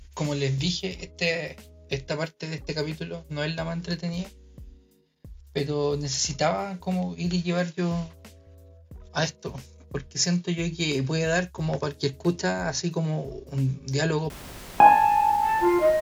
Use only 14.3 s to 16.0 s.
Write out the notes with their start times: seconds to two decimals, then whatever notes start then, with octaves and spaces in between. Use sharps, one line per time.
14.80 G#5 A5
15.43 A5
15.61 F4
15.81 D#5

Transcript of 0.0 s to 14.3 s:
como les dije, este, esta parte de este capítulo no es la más entretenida, pero necesitaba como ir y llevar yo a esto, porque siento yo que puede dar como para que escucha así como un diálogo